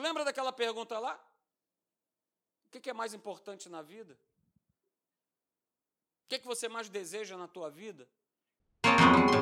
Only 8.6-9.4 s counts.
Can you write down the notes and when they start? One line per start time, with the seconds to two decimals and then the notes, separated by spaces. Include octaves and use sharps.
8.84 A#3 C4 C#5 D#5 A5
8.98 F2 B2 F#3 G#3 B3
9.13 G3 G#3
9.28 A2 C6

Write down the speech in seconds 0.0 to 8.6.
Lembra daquela pergunta lá? O que, que é mais importante na vida? O que, que você mais deseja na tua vida?